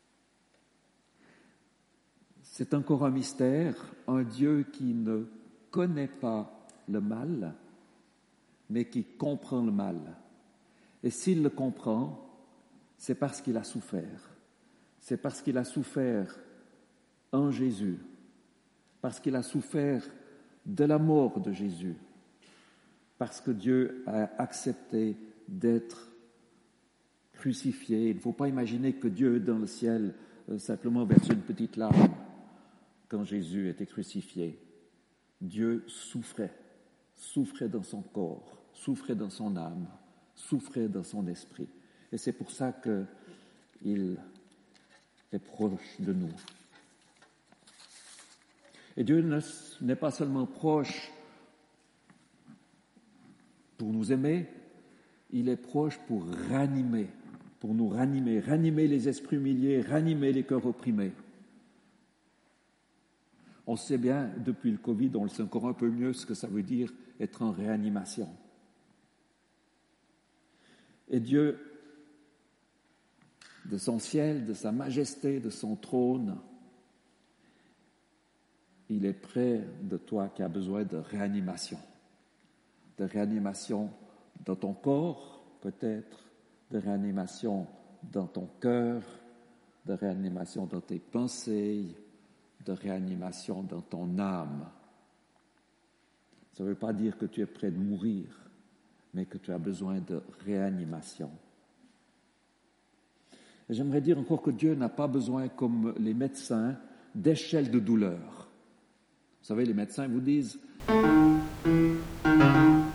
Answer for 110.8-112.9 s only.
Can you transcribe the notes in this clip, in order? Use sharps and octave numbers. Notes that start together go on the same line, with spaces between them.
A3
D#3
E3
D#3
C#3
D#3